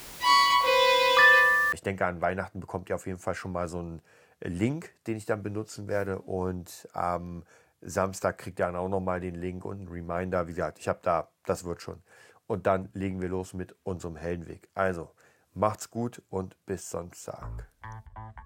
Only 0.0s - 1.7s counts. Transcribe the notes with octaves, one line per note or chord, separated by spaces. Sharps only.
B5 C#6
B4 C5
D6 A6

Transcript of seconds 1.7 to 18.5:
Ich denke, an Weihnachten bekommt ihr auf jeden Fall schon mal so einen Link, den ich dann benutzen werde. Und am Samstag kriegt ihr dann auch nochmal den Link und einen Reminder. Wie gesagt, ich habe da, das wird schon. Und dann legen wir los mit unserem Heldenweg. Also, macht's gut und bis Sonntag.